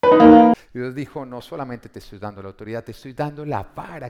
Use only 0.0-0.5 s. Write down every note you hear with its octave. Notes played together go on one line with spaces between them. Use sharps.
B4
D#4
A#3